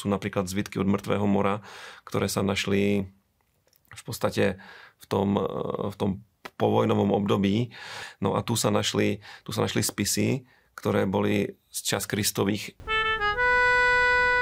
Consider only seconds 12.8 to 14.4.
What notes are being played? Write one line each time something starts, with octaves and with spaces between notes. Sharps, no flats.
A4
A4
G#4
B4